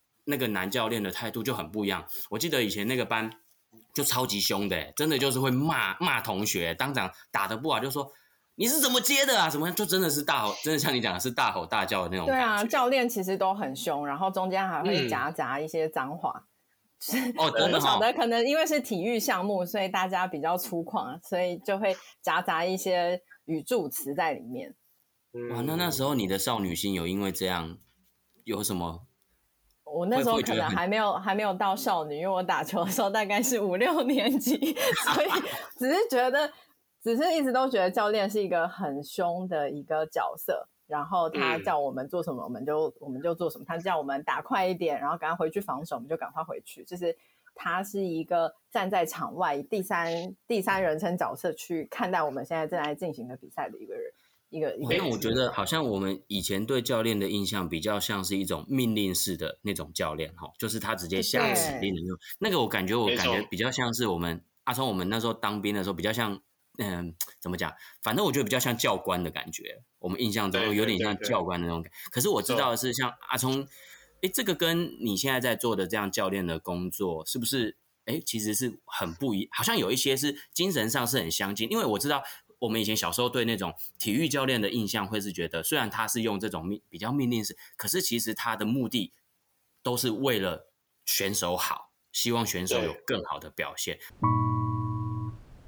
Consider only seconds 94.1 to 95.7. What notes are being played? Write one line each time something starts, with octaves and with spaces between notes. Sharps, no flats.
G2 A#2 D#4 B5 C#6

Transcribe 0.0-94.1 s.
那个男教练的态度就很不一样。我记得以前那个班就超级凶的，真的就是会骂骂同学，当场打的不好就说你是怎么接的啊？什么就真的是大吼，真的像你讲的是大吼大叫的那种。对啊，教练其实都很凶，然后中间还会夹杂一些脏话。嗯、 哦，真的好的， 可能因为是体育项目，所以大家比较粗犷，所以就会夹杂一些语助词在里面。哇，那那时候你的少女心有因为这样有什么？我那时候可能还没有 还没有到少女，因为我打球的时候大概是五六年级，所以只是觉得，只是一直都觉得教练是一个很凶的一个角色。然后他叫我们做什么，我们就我们就做什么。他叫我们打快一点，然后赶快回去防守，我们就赶快回去。就是他是一个站在场外以第三第三人称角色去看待我们现在正在进行的比赛的一个人。一个，因为我觉得好像我们以前对教练的印象比较像是一种命令式的那种教练哈，就是他直接下指令的那种。那个我感觉我感觉比较像是我们阿聪，我们那时候当兵的时候比较像，嗯，怎么讲？反正我觉得比较像教官的感觉。我们印象中有点像教官的那种感觉。可是我知道的是，像阿聪，哎，这个跟你现在在做的这样教练的工作，是不是？哎，其实是很不一，好像有一些是精神上是很相近，因为我知道。我们以前小时候对那种体育教练的印象，会是觉得虽然他是用这种命比较命令式，可是其实他的目的都是为了选手好，希望选手有更好的表现。